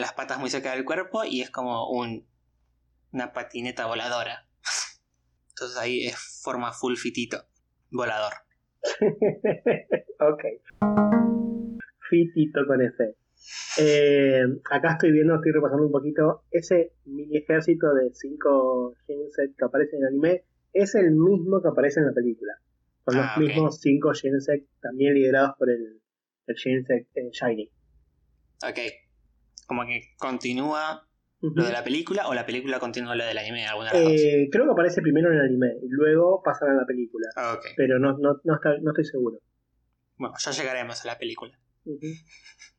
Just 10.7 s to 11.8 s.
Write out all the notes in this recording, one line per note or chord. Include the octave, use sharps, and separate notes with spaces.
G#3
G#3
A#3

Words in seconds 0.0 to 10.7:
las patas muy cerca del cuerpo y es como un, una patineta voladora. Entonces ahí es forma full fitito, volador. ok,